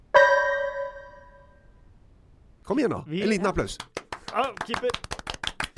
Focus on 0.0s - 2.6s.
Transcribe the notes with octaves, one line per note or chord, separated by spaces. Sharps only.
C#5 D5 B5 G6 A#6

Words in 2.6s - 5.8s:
Kom igjen, da. Vi- En liten applaus. Ah, keeper.